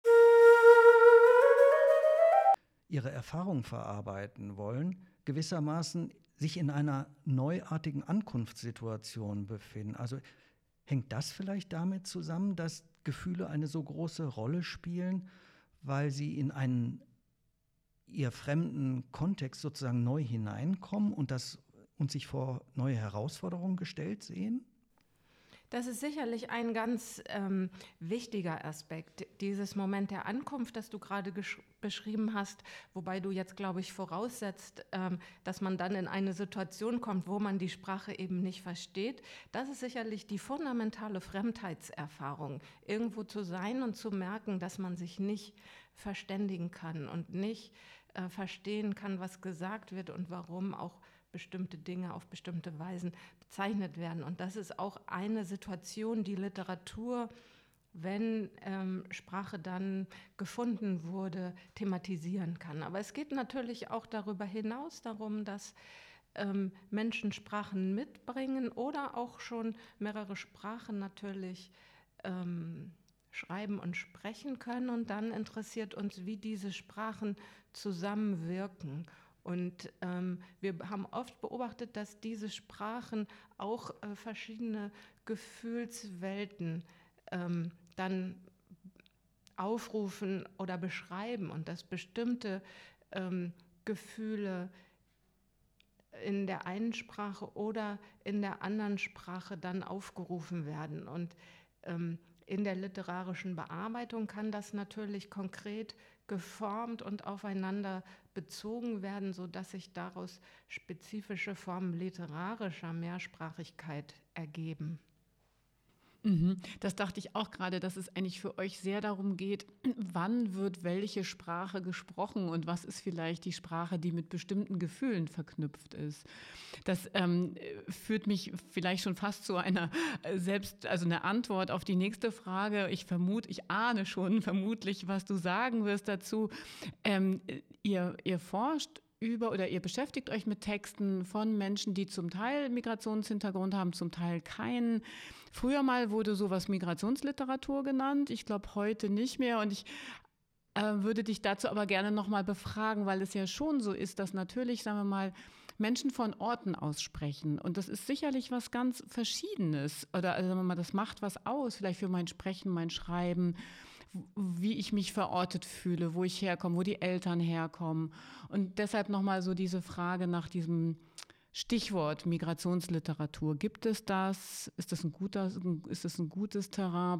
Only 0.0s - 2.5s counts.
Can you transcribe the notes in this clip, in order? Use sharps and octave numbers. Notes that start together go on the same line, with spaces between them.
A#4
B4
C#5
C#5
D#5
D#5
D#5
E5
G5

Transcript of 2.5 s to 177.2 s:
ihre Erfahrung verarbeiten wollen, gewissermaßen sich in einer neuartigen Ankunftssituation befinden. Also hängt das vielleicht damit zusammen, dass Gefühle eine so große Rolle spielen, weil sie in einen ihr fremden Kontext sozusagen neu hineinkommen und das und sich vor neue Herausforderungen gestellt sehen? Das ist sicherlich ein ganz ähm, wichtiger Aspekt, dieses Moment der Ankunft, das du gerade beschrieben hast, wobei du jetzt, glaube ich, voraussetzt, ähm, dass man dann in eine Situation kommt, wo man die Sprache eben nicht versteht. Das ist sicherlich die fundamentale Fremdheitserfahrung, irgendwo zu sein und zu merken, dass man sich nicht verständigen kann und nicht äh, verstehen kann, was gesagt wird und warum auch bestimmte Dinge auf bestimmte Weisen bezeichnet werden. Und das ist auch eine Situation, die Literatur, wenn ähm, Sprache dann gefunden wurde, thematisieren kann. Aber es geht natürlich auch darüber hinaus darum, dass ähm, Menschen Sprachen mitbringen oder auch schon mehrere Sprachen natürlich ähm, schreiben und sprechen können. Und dann interessiert uns, wie diese Sprachen zusammenwirken und ähm, wir haben oft beobachtet, dass diese Sprachen auch äh, verschiedene Gefühlswelten ähm, dann aufrufen oder beschreiben und dass bestimmte ähm, Gefühle in der einen Sprache oder in der anderen Sprache dann aufgerufen werden. Und ähm, in der literarischen Bearbeitung kann das natürlich konkret geformt und aufeinander bezogen werden, sodass sich daraus spezifische Formen literarischer Mehrsprachigkeit ergeben. Mhm. Das dachte ich auch gerade, dass es eigentlich für euch sehr darum geht, wann wird welche Sprache gesprochen und was ist vielleicht die Sprache, die mit bestimmten Gefühlen verknüpft ist. Das ähm, führt mich vielleicht schon fast zu einer äh, selbst, also eine Antwort auf die nächste Frage. Ich vermute, ich ahne schon vermutlich, was du sagen wirst dazu. Ähm, ihr, ihr forscht über oder ihr beschäftigt euch mit Texten von Menschen, die zum Teil Migrationshintergrund haben, zum Teil keinen. Früher mal wurde sowas Migrationsliteratur genannt. Ich glaube heute nicht mehr. Und ich äh, würde dich dazu aber gerne nochmal befragen, weil es ja schon so ist, dass natürlich, sagen wir mal, Menschen von Orten aussprechen. Und das ist sicherlich was ganz Verschiedenes. Oder also sagen wir mal, das macht was aus, vielleicht für mein Sprechen, mein Schreiben wie ich mich verortet fühle, wo ich herkomme, wo die Eltern herkommen. Und deshalb nochmal so diese Frage nach diesem Stichwort Migrationsliteratur. Gibt es das? Ist das ein, guter, ist das ein gutes Terrain?